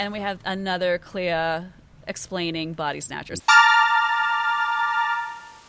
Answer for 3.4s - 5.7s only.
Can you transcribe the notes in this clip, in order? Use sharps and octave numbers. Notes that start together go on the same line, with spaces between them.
A5 A#5 D6 F6 A6